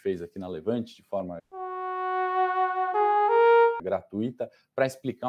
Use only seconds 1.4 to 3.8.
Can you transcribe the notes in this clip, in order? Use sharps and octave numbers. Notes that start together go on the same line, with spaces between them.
F#4
G#4
A#4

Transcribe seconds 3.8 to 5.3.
gratuita para explicar